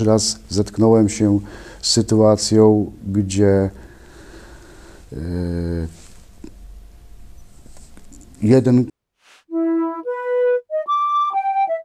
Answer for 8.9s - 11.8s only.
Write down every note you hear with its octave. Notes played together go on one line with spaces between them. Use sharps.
E4
B4
D#5
D6
G5
E5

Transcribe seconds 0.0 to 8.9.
raz zetknąłem się z sytuacją, gdzie jeden